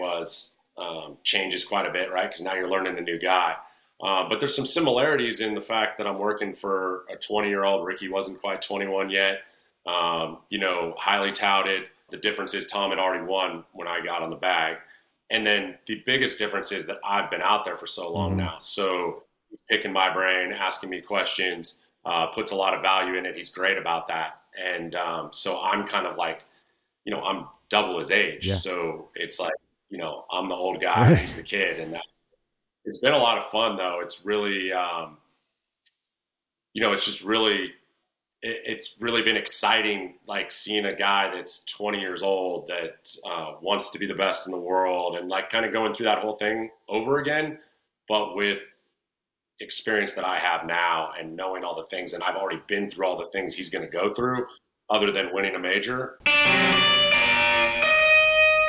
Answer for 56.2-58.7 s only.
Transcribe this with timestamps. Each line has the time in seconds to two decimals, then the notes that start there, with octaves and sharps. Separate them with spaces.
56.27 D4
56.45 C3 F#3
56.73 D5
57.12 D5 A#5
57.83 D#5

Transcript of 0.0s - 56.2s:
was um, changes quite a bit, right? Because now you're learning a new guy. Uh, but there's some similarities in the fact that I'm working for a 20 year old. Rickie wasn't quite 21 yet. Um, you know, highly touted. The difference is Tom had already won when I got on the bag. And then the biggest difference is that I've been out there for so long Mhm. now. So picking my brain, asking me questions, uh, puts a lot of value in it. He's great about that. And um, so I'm kind of like, you know, I'm double his age. Yeah. So it's like, you know, I'm the old guy, he's the kid. And that, it's been a lot of fun, though. It's really, um, you know, it's just really it, it's really been exciting, like seeing a guy that's 20 years old that uh, wants to be the best in the world, and like kind of going through that whole thing over again, but with experience that I have now and knowing all the things, and I've already been through all the things he's going to go through, other than winning a major.